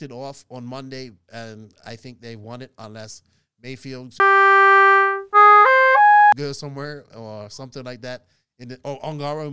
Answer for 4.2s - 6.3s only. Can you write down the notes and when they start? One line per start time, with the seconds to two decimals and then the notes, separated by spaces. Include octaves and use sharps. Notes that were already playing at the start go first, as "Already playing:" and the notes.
Already playing: G4
5.34 G#4
5.65 C5
5.96 G#5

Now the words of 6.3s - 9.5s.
goes somewhere or something like that. In the, or Ongaro